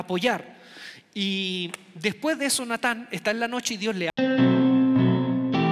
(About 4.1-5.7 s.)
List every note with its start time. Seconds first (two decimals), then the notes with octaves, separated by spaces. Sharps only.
4.19 C4
4.38 B2 F#3 A3 C4
4.96 B2 F#3 A3
5.54 E3 A3 G4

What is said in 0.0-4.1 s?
apoyar. Y después de eso Natán está en la noche y Dios le